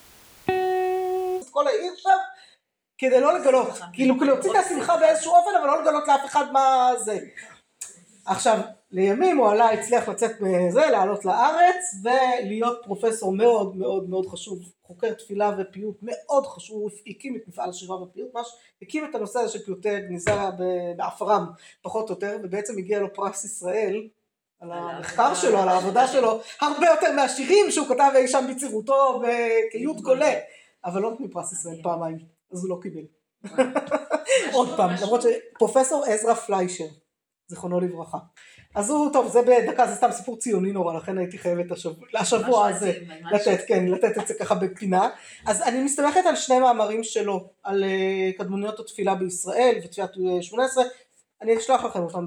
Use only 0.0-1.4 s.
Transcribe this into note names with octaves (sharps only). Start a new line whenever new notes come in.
F#4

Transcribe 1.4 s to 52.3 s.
את כל העיר שם, כדי לא לגלות, כאילו להוציא את השמחה באיזשהו אופן, אבל לא לגלות לאף אחד מה זה. עכשיו, לימים הוא עלה, הצליח לצאת מזה, לעלות לארץ ולהיות פרופסור מאוד מאוד מאוד חשוב, חוקר תפילה ופיוט מאוד חשוב, הוא הקים את מפעל השירה ופיוט, ממש הקים את הנושא הזה של פיוטי גניזה בעפרם פחות או יותר, ובעצם הגיע לו פרס ישראל על המחקר שלו, על העבודה שלו, הרבה יותר מהשירים שהוא כתב אי שם בצעירותו וכיות גולה, אבל לא נותנים פרס ישראל פעמיים, אז הוא לא קיבל. עוד פעם, למרות שפרופסור עזרא פליישר זיכרונו לברכה. אז הוא, טוב, זה בדקה, זה סתם סיפור ציוני נורא, לכן הייתי חייבת השבוע, לשבוע הזה לתת, כן, לתת את זה ככה בפינה. אז אני מסתמכת על שני מאמרים שלו, על uh, קדמוניות התפילה בישראל ותפילת 18, אני אשלח לכם אותם